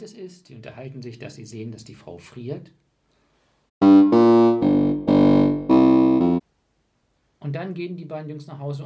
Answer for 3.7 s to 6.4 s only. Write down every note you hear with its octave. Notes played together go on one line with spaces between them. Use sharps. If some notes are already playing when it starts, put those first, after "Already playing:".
G2
A#2
G1
G1
C2
F2